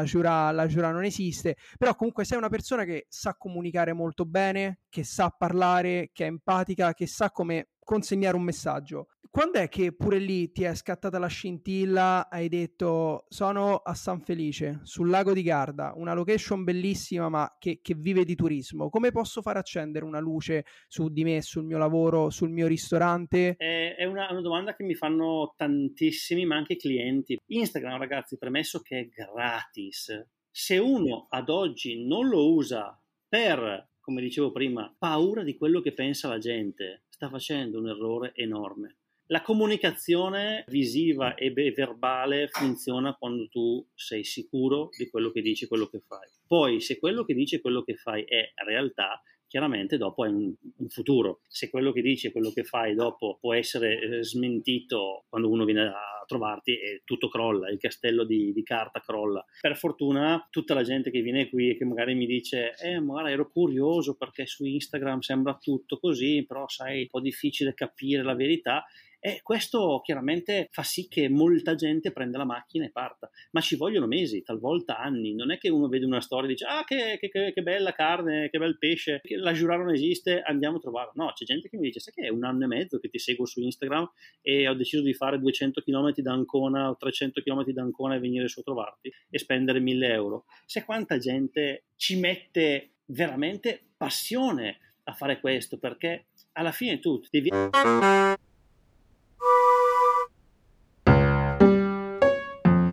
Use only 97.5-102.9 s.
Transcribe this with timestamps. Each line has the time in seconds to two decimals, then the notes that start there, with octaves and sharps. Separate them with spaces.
97.51 G2
97.73 C#4
97.84 A#2
98.02 G3
99.41 B4 B5 D6
101.07 C#2
101.60 G3
102.22 C#5
102.65 F2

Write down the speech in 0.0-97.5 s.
Jura, la Jura non esiste. Però comunque sei una persona che sa comunicare molto bene, che sa parlare, che è empatica, che sa come consegnare un messaggio. Quando è che pure lì ti è scattata la scintilla, hai detto sono a San Felice, sul lago di Garda, una location bellissima ma che, che vive di turismo, come posso far accendere una luce su di me, sul mio lavoro, sul mio ristorante? È, è una, una domanda che mi fanno tantissimi ma anche clienti. Instagram ragazzi, premesso che è gratis, se uno ad oggi non lo usa per come dicevo prima, paura di quello che pensa la gente, sta facendo un errore enorme. La comunicazione visiva e verbale funziona quando tu sei sicuro di quello che dici, quello che fai. Poi, se quello che dici e quello che fai è realtà, chiaramente dopo hai un, un, futuro. Se quello che dici e quello che fai dopo può essere eh, smentito quando uno viene a trovarti e tutto crolla, il castello di, di, carta crolla. Per fortuna tutta la gente che viene qui e che magari mi dice eh magari ero curioso perché su Instagram sembra tutto così, però sai è un po' difficile capire la verità E questo chiaramente fa sì che molta gente prenda la macchina e parta, ma ci vogliono mesi, talvolta anni. Non è che uno vede una storia e dice ah che, che, che bella carne, che bel pesce, la giurare non esiste, andiamo a trovarlo. No, c'è gente che mi dice sai che è un anno e mezzo che ti seguo su Instagram e ho deciso di fare 200 km da Ancona o 300 km da Ancona e venire su a trovarti e spendere 1000 euro. Sai quanta gente ci mette veramente passione a fare questo perché alla fine tu devi